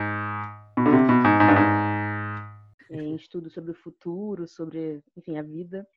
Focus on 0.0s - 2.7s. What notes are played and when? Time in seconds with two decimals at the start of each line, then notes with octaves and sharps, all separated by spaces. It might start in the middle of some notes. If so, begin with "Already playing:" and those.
Already playing: G#2
0.77 B2
0.86 D3
0.93 C3
1.09 B2
1.24 G#2
1.40 G#2
1.48 G2
1.56 G#2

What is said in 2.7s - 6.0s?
em estudo sobre o futuro, sobre, enfim, a vida.